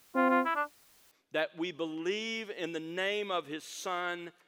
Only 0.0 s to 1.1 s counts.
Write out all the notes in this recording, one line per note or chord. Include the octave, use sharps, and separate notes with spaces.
C4 F4
F4
E4
D4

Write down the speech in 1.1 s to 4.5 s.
that we believe in the name of his Son,